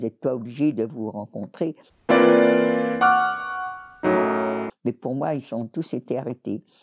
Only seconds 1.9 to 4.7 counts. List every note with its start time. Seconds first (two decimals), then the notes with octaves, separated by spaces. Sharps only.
2.09 E3 A#3 C4 F4 B4 D5
3.01 F#5 C#6 D6 F6 F#6
4.03 F#2 A2 F#3 D#4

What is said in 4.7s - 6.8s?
Mais pour moi, ils ont tous été arrêtés.